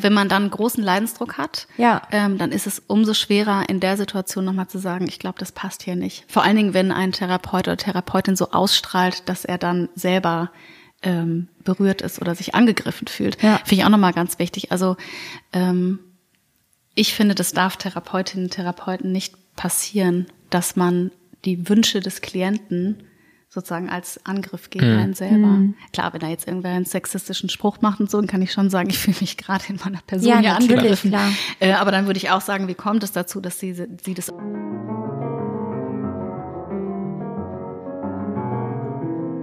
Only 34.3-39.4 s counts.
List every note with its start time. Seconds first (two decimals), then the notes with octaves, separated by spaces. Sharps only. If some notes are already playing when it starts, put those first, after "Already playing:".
Already playing: F3
34.39 G#3
34.54 D#4
34.71 A#2
34.88 A3
35.04 C#3
35.21 A#3
35.38 G#2
35.54 A3
35.71 C3
35.87 G#3
36.04 F#2
36.21 F#3
36.37 E2
36.54 F3
36.70 G3
36.87 F4
37.03 D#3
37.20 A#3
37.37 F#2
37.53 F#3
37.70 F#3
37.86 C#4
38.03 G2
38.19 G#3
38.36 B2
38.52 A#3
38.69 C#3
38.85 A#3
39.01 E3
39.19 C4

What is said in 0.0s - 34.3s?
wenn man dann großen Leidensdruck hat, Ja. ähm, dann ist es umso schwerer, in der Situation nochmal zu sagen, ich glaube, das passt hier nicht. Vor allen Dingen, wenn ein Therapeut oder Therapeutin so ausstrahlt, dass er dann selber ähm, berührt ist oder sich angegriffen fühlt. Ja. Finde ich auch nochmal ganz wichtig. Also ähm, ich finde, das darf Therapeutinnen und Therapeuten nicht passieren, dass man die Wünsche des Klienten sozusagen als Angriff gegen einen selber. Klar, wenn da jetzt irgendwer einen sexistischen Spruch macht und so, dann kann ich schon sagen, ich fühle mich gerade in meiner Person Ja, hier angegriffen. klar. Äh, aber dann würde ich auch sagen, wie kommt es dazu, dass sie, sie das